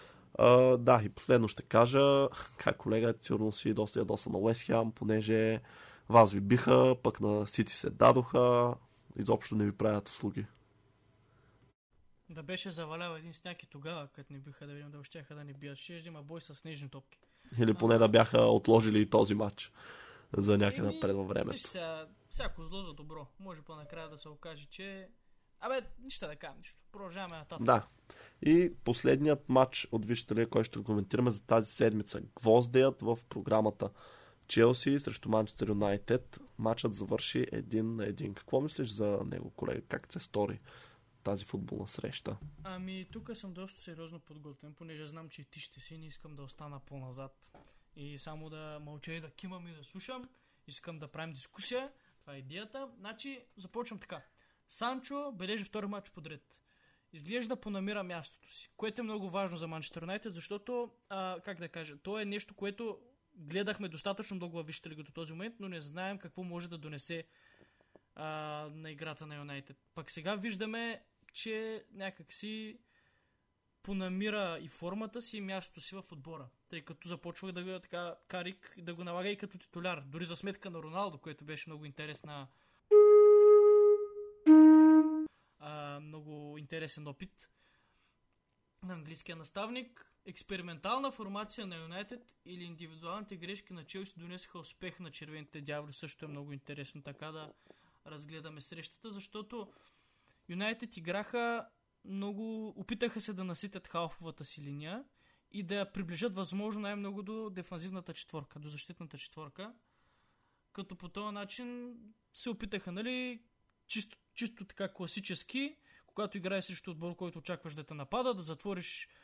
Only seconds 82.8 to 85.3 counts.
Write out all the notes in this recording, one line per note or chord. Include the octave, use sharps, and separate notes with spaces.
G#4
D#4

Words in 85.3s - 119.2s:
а, много интересен опит на английския наставник. Експериментална формация на Юнайтед или индивидуалните грешки на Челси донесаха успех на червените дяволи. Също е много интересно така да разгледаме срещата, защото Юнайтед играха много... Опитаха се да наситят халфовата си линия и да я приближат възможно най-много до дефанзивната четворка, до защитната четворка. Като по този начин се опитаха, нали, чисто, чисто така класически, когато играеш срещу отбор, който очакваш да те напада, да затвориш